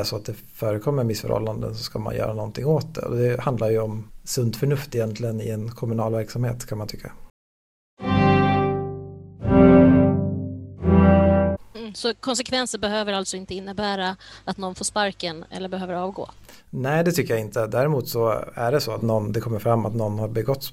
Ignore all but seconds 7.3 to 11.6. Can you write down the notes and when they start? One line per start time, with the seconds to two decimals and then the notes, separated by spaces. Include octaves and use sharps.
8.02 G1 G2 F3 C4 G4
9.40 G1 F2 C3 G3
10.79 F2 E3 G3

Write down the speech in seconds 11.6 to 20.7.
Mm, så konsekvenser behöver alltså inte innebära att någon får sparken eller behöver avgå? Nej, det tycker jag inte. Däremot så är det så att någon, det kommer fram att någon har begått så